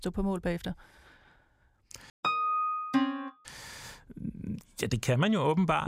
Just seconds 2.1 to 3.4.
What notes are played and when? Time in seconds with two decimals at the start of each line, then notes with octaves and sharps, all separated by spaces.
2.25 D#6
2.94 C4 C#4